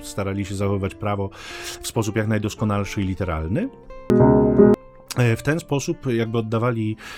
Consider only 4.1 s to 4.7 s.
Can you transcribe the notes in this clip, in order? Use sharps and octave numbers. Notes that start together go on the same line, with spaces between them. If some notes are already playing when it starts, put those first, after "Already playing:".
Already playing: B2 G#3
C#2
B2 G#3